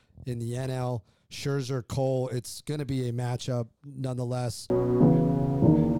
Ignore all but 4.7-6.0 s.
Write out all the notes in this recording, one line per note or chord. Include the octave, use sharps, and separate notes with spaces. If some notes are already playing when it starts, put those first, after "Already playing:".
Already playing: B2 F#3 C#4
C#3 E3 B3
E2 D#3 A#3 D#4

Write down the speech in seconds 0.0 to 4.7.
in the NL. Scherzer, Cole. It's going to be a matchup nonetheless.